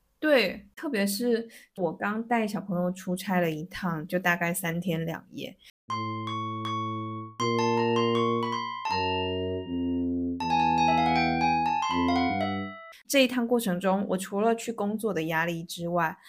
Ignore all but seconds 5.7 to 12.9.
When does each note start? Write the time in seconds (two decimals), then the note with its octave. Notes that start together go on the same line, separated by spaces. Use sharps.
5.90 A2 C6
6.27 C#6
6.65 C#6
7.40 A#2 C6
7.59 A5
7.77 A#5
7.96 C6
8.15 C#6
8.43 B5
8.52 C6
8.85 A5
8.91 F#2 A#5
9.66 F2
10.40 E2 A5
10.50 G#5
10.60 A5
10.78 G#5
10.88 E5
10.98 F5
11.06 F#5
11.16 G5
11.41 G#5
11.66 A5
11.82 C6
11.90 F2 B5
12.08 F5
12.16 F#5
12.29 G2
12.41 E5